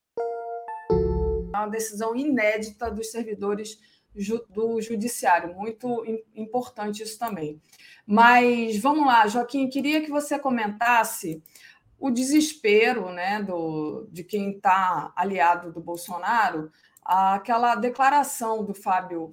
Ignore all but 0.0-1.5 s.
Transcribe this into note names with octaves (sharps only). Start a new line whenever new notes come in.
A#4 F5
A5
G#1 C#2 F3 F#4 A4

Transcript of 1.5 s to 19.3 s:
uma decisão inédita dos servidores do Judiciário. Muito importante isso também. Mas vamos lá, Joaquim, queria que você comentasse o desespero né, do, de quem está aliado do Bolsonaro, aquela declaração do Fábio